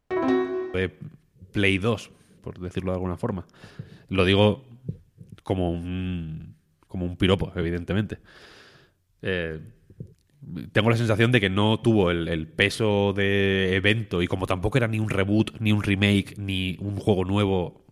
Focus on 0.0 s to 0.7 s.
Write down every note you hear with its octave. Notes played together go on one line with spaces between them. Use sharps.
F#4
E4
C4
F#4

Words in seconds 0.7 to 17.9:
de Play 2, por decirlo de alguna forma. Lo digo como un, como un piropo, evidentemente. Eh, tengo la sensación de que no tuvo el, el peso de evento y como tampoco era ni un reboot, ni un remake, ni un juego nuevo,